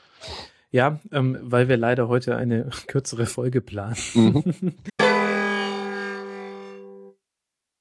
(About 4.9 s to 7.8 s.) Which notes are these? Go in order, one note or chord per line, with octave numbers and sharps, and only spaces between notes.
G3 B4